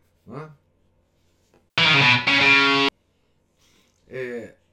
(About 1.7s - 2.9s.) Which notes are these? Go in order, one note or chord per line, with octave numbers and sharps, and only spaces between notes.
E3
D#3
C#3
B2
C#3
C#3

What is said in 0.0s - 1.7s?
Né?